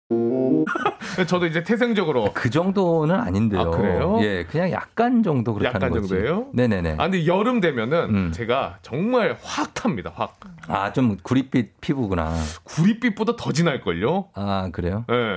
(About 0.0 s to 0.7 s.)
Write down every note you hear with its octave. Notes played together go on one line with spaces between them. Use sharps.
A#2
C3
D#3